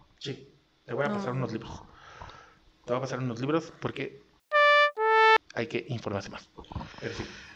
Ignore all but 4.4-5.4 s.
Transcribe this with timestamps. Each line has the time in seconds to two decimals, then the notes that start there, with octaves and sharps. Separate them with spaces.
4.54 D5
4.99 A4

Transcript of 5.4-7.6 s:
hay que informarse más. Pero sí.